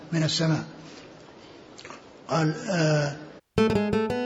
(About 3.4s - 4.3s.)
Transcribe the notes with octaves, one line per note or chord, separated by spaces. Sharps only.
A3
A3
G#3
A3
B3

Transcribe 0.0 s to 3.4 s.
من السماء. قال آه،